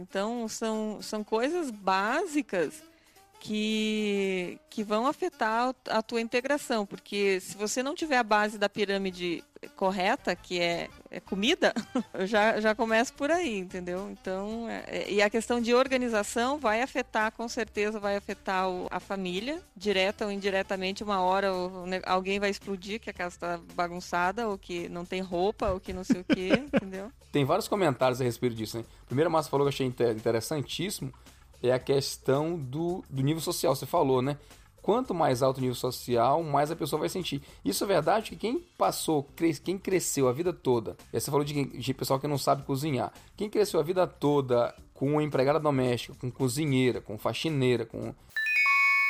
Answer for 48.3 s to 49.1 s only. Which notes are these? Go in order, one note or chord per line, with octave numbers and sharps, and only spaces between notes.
A6
D#7
C#7
C#6